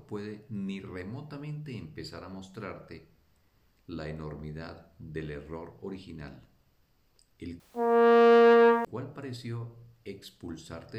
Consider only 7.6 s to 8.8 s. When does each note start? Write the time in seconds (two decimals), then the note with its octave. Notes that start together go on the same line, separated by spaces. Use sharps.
7.77 A#3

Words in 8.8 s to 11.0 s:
cual pareció expulsarte